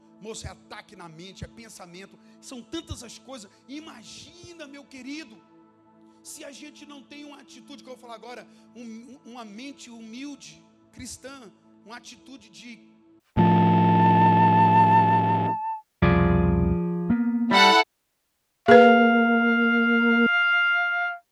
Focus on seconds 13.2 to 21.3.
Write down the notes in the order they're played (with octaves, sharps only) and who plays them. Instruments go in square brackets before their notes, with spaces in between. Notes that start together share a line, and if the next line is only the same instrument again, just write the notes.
[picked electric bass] A2 F3 [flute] A5
[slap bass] C2 F2 B2 [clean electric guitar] F3 G#4 D5
[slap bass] A#3 B3
[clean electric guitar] G3 [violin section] E4 A4 F#5
[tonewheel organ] A#3 [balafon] G#4 B4 [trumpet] F5